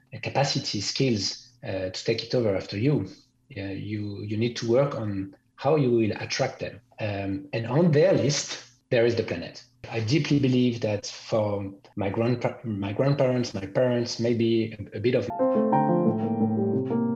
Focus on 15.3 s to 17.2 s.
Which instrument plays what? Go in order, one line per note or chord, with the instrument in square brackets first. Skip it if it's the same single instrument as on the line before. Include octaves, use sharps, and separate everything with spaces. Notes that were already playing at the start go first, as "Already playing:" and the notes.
Already playing: [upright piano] F5 A5
C4
A3
D3 G5 A#5
F3
A2
A#3
A2
G3
C3
A#3